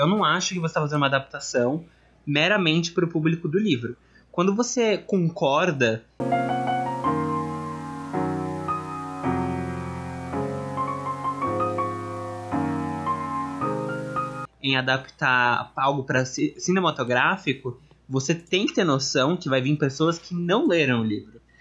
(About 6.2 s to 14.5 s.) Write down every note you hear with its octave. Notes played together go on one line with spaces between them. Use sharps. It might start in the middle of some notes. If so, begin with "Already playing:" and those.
Already playing: C3 F3 A#3 C#4
F5
F#5
F#5
A#5
F#2 D#3 A#3 C6
F#2 D#3 F#3
D#6
F2 C3 F#3
F#2 C#3 G#3 C4
C6
C#6
C6
C6
G#2 F3 C4 C#6
D#6
C#6
F#2 D#3 A#3
C6
C3 D#3 G#3 C4 D#6
F6
D#6